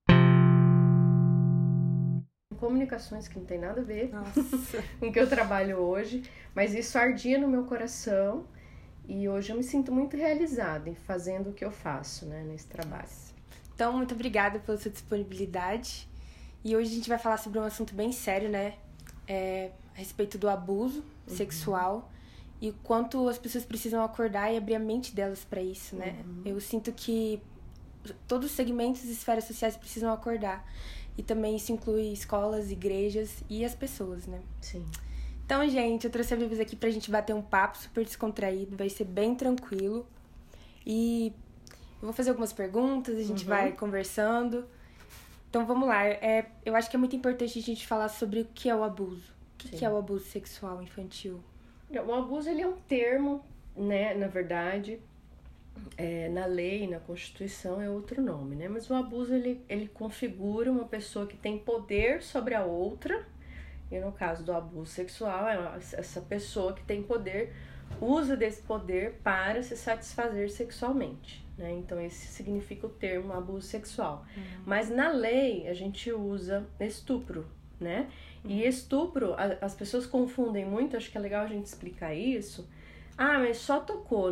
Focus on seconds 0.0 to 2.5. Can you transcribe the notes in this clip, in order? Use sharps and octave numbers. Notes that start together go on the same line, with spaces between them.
C3 F3